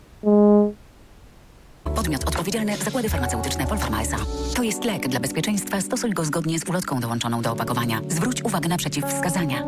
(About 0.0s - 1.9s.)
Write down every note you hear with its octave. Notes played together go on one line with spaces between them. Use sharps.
G#3